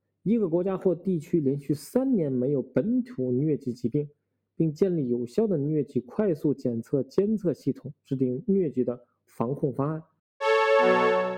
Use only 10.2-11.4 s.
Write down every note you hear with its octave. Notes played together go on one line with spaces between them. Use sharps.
A4 C#5
B2 F#3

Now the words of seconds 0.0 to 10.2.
一个国家或地区连续三年没有本土疟疾疾病，并建立有效的疟疾快速检测监测系统，制定疟疾的防控方案，